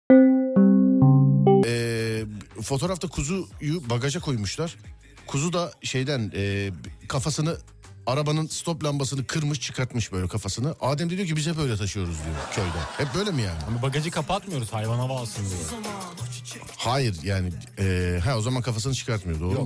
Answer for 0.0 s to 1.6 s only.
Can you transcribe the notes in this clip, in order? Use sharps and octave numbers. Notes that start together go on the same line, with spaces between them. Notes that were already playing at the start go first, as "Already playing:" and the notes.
C4
G3
C#3
G4